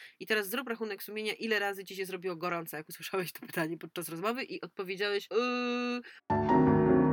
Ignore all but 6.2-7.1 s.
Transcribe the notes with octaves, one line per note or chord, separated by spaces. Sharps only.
D2 A5
C3 D#3 F#3 A#5
D2
C3 D#3 F#3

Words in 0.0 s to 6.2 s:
I teraz zrób rachunek sumienia, ile razy ci się zrobiło gorąco, jak usłyszałeś to pytanie podczas rozmowy i odpowiedziałeś, yy,